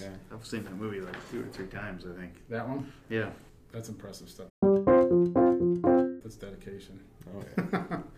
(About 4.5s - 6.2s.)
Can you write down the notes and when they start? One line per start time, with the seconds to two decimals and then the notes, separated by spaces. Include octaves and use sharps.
4.62 G3
4.87 C4 F4 C5
5.11 F3
5.36 C4 F4
5.60 F3
5.84 C4 F4